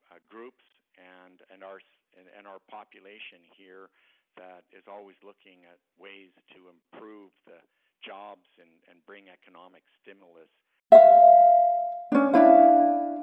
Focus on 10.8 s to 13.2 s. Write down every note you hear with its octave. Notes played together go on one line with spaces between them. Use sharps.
E5 F5
C#4 D4
D4 E4 F5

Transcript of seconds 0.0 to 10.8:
uh, groups and and our and, and our population here that is always looking at ways to improve the jobs and, and bring economic stimulus